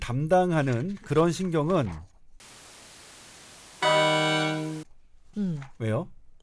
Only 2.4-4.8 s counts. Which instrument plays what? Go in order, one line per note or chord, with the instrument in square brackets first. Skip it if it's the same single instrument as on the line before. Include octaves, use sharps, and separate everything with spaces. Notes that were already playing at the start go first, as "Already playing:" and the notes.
[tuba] D#3 [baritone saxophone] G3 [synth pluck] D#5 B5 [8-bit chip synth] F#5